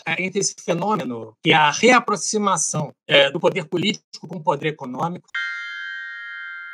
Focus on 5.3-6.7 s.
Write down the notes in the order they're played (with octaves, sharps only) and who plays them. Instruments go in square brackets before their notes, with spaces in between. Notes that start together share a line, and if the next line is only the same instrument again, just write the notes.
[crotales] F6 G6 G#6 A#6 C7 G7